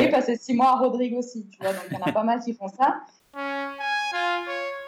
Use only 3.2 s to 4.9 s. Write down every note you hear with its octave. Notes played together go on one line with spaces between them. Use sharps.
C#4
G#5
F4
C#5